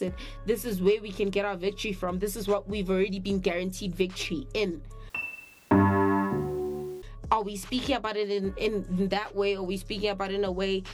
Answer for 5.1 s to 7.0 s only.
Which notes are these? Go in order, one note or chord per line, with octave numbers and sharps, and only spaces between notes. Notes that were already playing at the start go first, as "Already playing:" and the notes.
E7
G2
D2